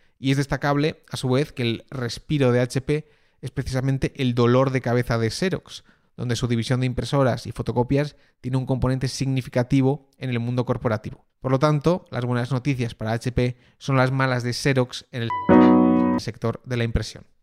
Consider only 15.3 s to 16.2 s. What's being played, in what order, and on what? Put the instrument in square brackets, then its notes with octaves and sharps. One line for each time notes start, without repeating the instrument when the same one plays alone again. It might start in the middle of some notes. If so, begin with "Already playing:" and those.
Already playing: [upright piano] B5
F#3 B3 D#4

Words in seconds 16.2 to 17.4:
sector de la impresión.